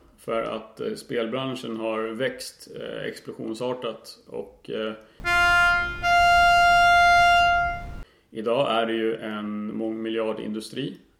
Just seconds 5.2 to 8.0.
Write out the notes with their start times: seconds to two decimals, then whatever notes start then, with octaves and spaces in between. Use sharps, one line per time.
5.25 F4
6.04 F5